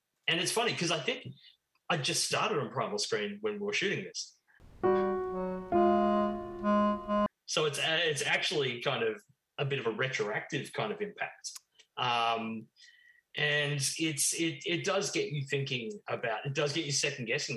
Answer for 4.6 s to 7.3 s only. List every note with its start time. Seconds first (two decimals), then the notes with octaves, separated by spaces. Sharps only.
4.83 G3 F#4
5.28 F#3
5.72 G#3 F4
6.61 G#3
7.06 G#3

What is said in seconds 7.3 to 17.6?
so it's uh, it's actually kind of a bit of a retroactive kind of impact. Um, and it's it it does get you thinking about it does get you second guessing